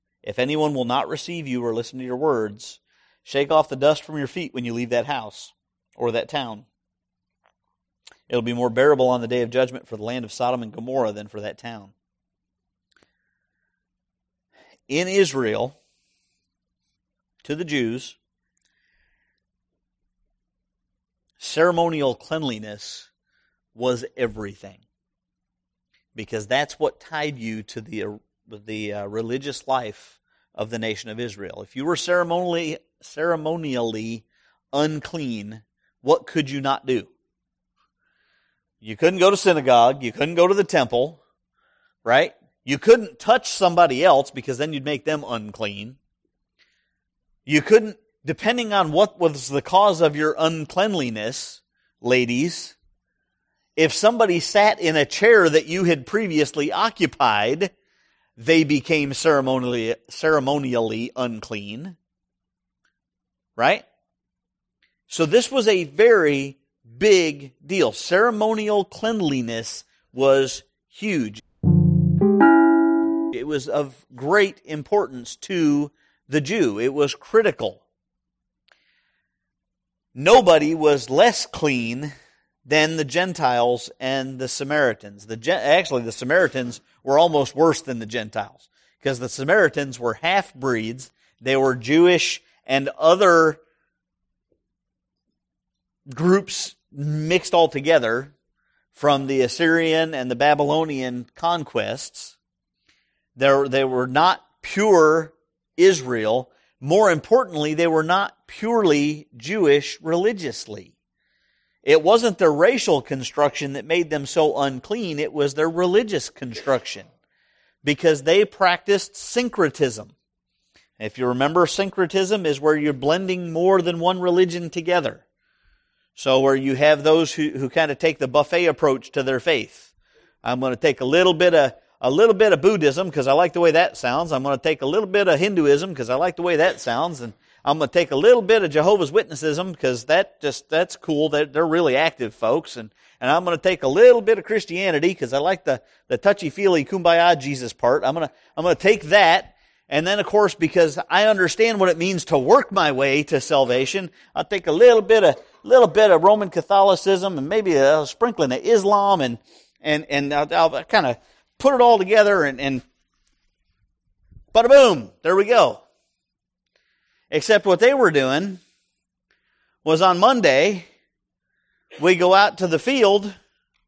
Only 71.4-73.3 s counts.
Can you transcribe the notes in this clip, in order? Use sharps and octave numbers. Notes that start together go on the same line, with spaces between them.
F#2 D3 F3
G#3 G4
C#4 E4 G#5 F6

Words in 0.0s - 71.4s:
If anyone will not receive you or listen to your words, shake off the dust from your feet when you leave that house or that town. It'll be more bearable on the day of judgment for the land of Sodom and Gomorrah than for that town. In Israel, to the Jews, ceremonial cleanliness was everything. Because that's what tied you to the, the uh, religious life of the nation of Israel. If you were ceremonially, ceremonially unclean, what could you not do? You couldn't go to synagogue. You couldn't go to the temple, right? You couldn't touch somebody else because then you'd make them unclean. You couldn't depending on what was the cause of your uncleanliness, ladies, if somebody sat in a chair that you had previously occupied, they became ceremonially, ceremonially unclean. Right? So this was a very big deal. Ceremonial cleanliness was huge.